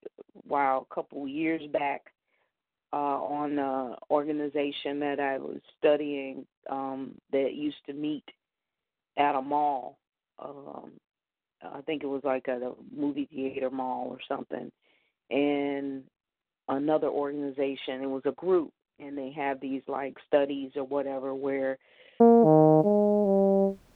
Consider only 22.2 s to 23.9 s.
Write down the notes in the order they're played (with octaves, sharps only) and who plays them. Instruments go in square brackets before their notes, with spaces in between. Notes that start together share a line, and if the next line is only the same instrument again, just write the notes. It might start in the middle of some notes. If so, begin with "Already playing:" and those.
Already playing: [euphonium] A#3
D#3
G#3
G3